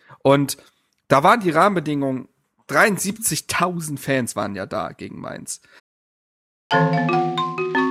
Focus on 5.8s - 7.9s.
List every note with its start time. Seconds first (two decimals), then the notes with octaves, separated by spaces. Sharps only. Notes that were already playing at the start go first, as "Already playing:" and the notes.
6.71 D#3 E3 C4 A4 F5 A5
6.93 B3 F5
7.09 F4 F#5
7.38 C6
7.58 F#4
7.75 C4 F#4 C#6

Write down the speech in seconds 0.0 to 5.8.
Und da waren die Rahmenbedingungen, 73.000 Fans waren ja da gegen Mainz.